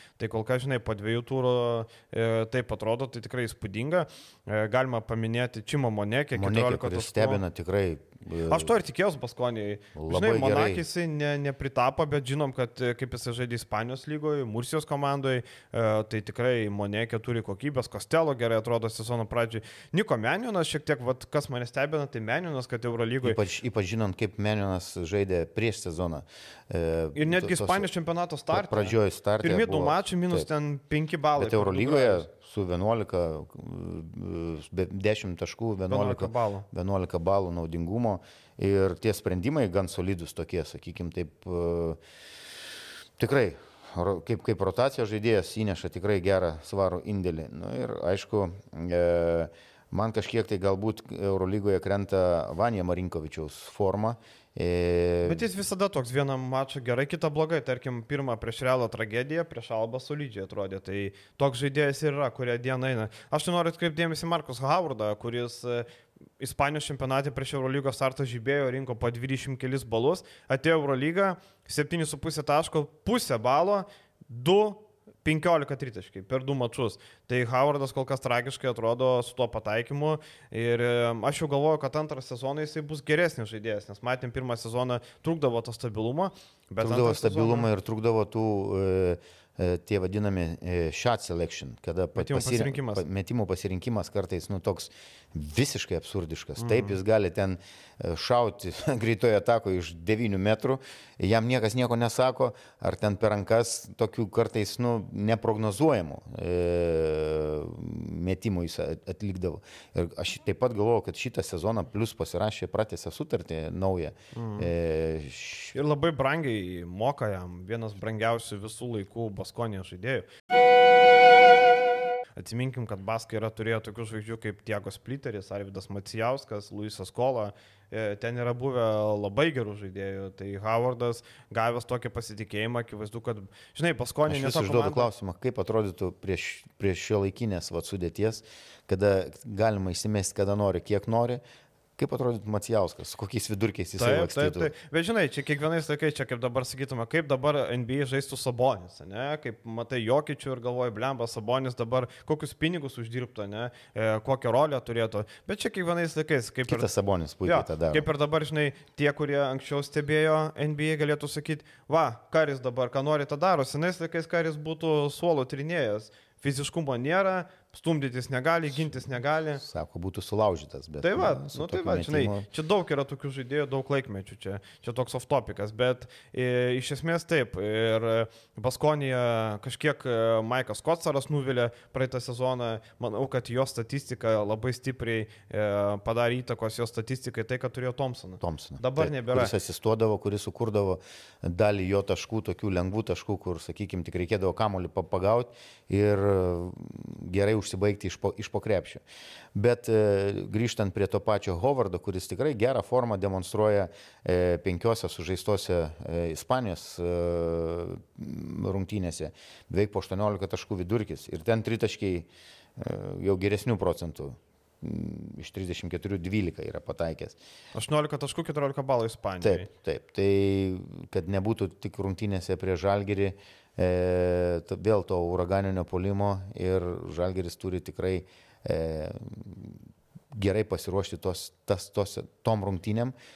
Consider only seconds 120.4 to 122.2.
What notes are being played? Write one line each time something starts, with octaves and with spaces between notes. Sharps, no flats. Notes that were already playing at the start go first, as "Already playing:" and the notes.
B4 F#5